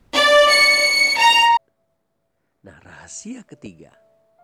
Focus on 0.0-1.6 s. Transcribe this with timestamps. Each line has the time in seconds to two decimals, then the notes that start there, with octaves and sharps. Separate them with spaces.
0.14 D5
0.50 C#7
1.19 A#5